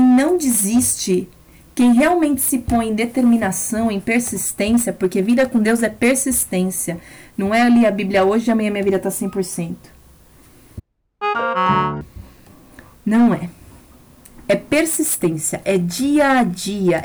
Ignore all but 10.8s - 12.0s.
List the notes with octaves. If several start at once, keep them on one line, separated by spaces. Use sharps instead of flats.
G#4
A#3 C5 F6
F#3
D2 A#5